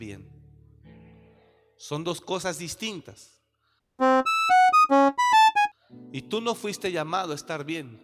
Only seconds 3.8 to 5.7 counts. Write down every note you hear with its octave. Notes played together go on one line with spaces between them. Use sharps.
C4
E6
F#5
D#6
C#4
B5
A5
G#5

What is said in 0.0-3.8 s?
bien. Son dos cosas distintas.